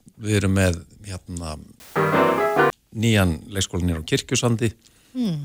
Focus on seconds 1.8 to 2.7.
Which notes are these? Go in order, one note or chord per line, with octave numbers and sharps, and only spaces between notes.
G2 D#3 G3
F#2 E3 F#3 A#3 C4 D4
G#4 E5
D3 B3 F4 G4 A#4 F#6